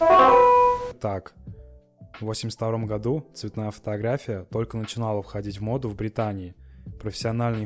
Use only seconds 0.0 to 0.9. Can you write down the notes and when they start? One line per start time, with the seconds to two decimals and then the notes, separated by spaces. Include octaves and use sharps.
0.01 E4
0.10 F#4
0.19 C4
0.27 B4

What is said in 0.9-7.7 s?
так. В 82 году цветная фотография только начинала входить в моду в Британии. Профессиональные